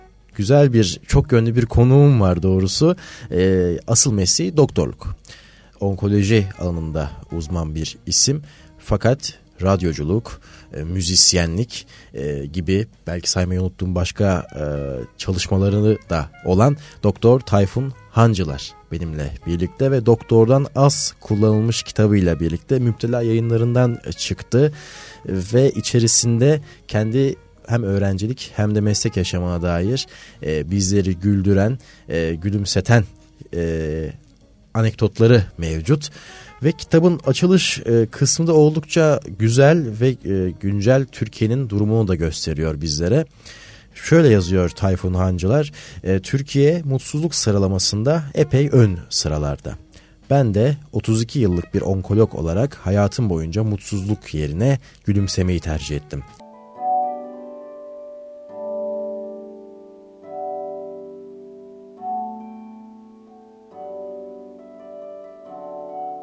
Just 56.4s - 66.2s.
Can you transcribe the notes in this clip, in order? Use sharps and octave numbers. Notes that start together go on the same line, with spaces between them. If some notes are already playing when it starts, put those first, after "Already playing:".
Already playing: A2 A3 D5 G5 A5
B4
B2 F#3 B3 D4 B4
G4
D5
C5
D5
A2 G3 D4
G2 E3 B3 E5
A2 F#3 A3 F#5
G5
G5
G2 F#3 B3 F#5
E5
D5
D5
E5
F#2 D3 F#3 C4 F#5
F#5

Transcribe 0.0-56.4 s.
güzel bir, çok yönlü bir konuğum var doğrusu. Ee, asıl mesleği doktorluk. Onkoloji alanında uzman bir isim. Fakat radyoculuk, e, müzisyenlik e, gibi belki saymayı unuttuğum başka e, çalışmalarını da olan Doktor Tayfun Hancılar benimle birlikte ve doktordan az kullanılmış kitabıyla birlikte Müptela yayınlarından çıktı ve içerisinde kendi hem öğrencilik hem de meslek yaşamına dair e, bizleri güldüren, e, gülümseten e, anekdotları mevcut. Ve kitabın açılış e, kısmında oldukça güzel ve e, güncel Türkiye'nin durumunu da gösteriyor bizlere. Şöyle yazıyor Tayfun Hancılar, e, Türkiye mutsuzluk sıralamasında epey ön sıralarda. Ben de 32 yıllık bir onkolog olarak hayatım boyunca mutsuzluk yerine gülümsemeyi tercih ettim.